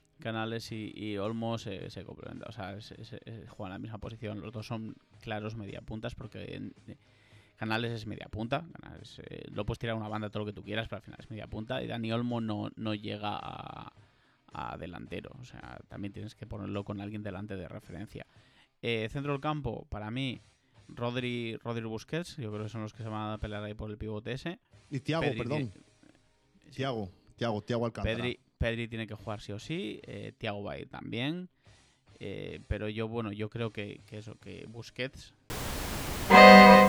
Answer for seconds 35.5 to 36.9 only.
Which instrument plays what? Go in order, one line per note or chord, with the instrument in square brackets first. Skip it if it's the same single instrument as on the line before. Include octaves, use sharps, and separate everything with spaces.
[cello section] G3 C5 [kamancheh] B3 D#5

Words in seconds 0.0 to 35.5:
Canales y, y Olmo se, se complementan. O sea, se- se- juegan la misma posición. Los dos son claros media puntas porque en- eh, Canales es media punta. Canales, eh, lo puedes tirar a una banda todo lo que tú quieras, pero al final es media punta. Y Dani Olmo no, no llega a, a delantero. O sea, también tienes que ponerlo con alguien delante de referencia. Eh, centro del campo, para mí, Rodri, Rodri Busquets. Yo creo que son los que se van a pelear ahí por el pivote ese. Y Tiago, Pedri perdón. tiene- Tiago, Tiago, Tiago Alcántara. Pedri, Pedri tiene que jugar sí o sí, eh, Thiago va a ir también. eh, pero yo, bueno, yo creo que, que eso, que Busquets